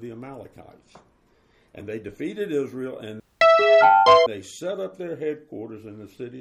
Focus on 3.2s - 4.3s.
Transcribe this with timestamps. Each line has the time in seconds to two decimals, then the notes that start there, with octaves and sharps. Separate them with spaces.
3.41 E5 E6
3.59 G#4
3.81 G5 A5 F6
4.06 B4 E5 C6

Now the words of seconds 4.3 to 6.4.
they set up their headquarters in the city